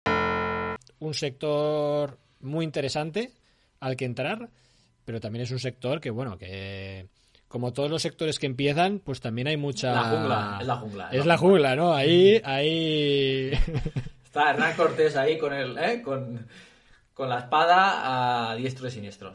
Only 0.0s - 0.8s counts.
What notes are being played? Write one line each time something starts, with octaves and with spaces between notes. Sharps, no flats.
F1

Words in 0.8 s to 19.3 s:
un sector muy interesante al que entrar, pero también es un sector que, bueno, que como todos los sectores que empiezan, pues también hay mucha... La jungla, es la jungla, Es la jungla, ¿no? Ahí, ahí... Está Hernán Cortés ahí con el, ¿eh? con, con la espada a diestro y siniestro.